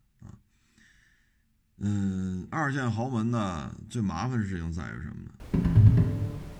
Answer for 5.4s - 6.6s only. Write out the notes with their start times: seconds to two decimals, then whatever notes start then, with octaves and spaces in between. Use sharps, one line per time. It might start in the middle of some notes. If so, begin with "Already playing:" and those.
5.54 F#3
5.65 E3
5.75 G#2
5.86 C3
5.97 D3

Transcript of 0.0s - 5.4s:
的啊。嗯，二线豪门呢，最麻烦的事情在于什么呢？